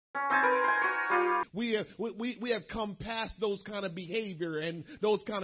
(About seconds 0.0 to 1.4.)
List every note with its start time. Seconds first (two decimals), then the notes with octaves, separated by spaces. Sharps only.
0.15 C#4
0.30 C4 D#4 G#5 A5
0.43 A#4 B4
0.64 C5 G#5
0.82 F#4 C#5
1.10 G3 F4 G4